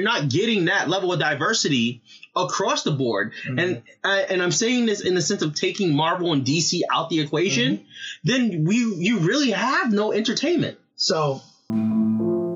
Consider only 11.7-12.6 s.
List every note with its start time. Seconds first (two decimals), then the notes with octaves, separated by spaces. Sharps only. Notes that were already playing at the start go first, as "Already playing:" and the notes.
Already playing: A2
11.91 A2
12.19 F3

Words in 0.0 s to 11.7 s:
not getting that level of diversity across the board mm-hmm. and I, and I'm saying this in the sense of taking Marvel and DC out the equation mm-hmm. then we you really have no entertainment So